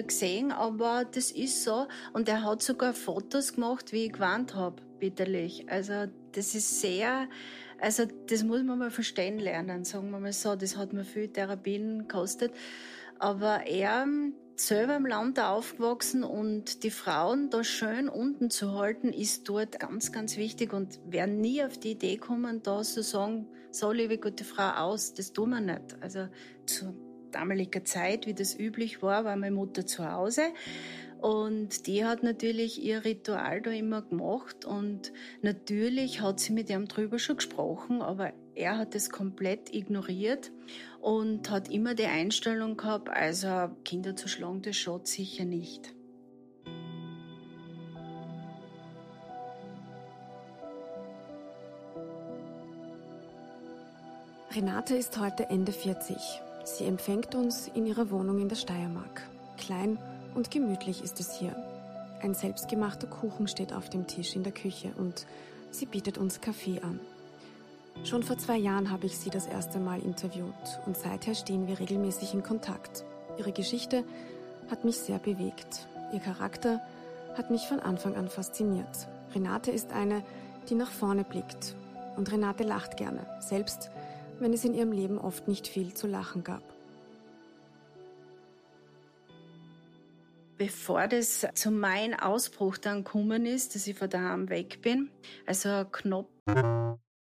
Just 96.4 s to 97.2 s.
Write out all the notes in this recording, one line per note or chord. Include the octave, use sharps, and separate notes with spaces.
G#2
C3
A#2